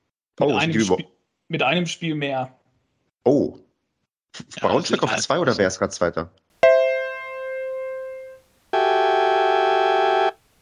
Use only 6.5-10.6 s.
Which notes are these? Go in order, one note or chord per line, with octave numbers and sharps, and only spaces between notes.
C5 E5
F#4 G4 A4 E5 G5 G#5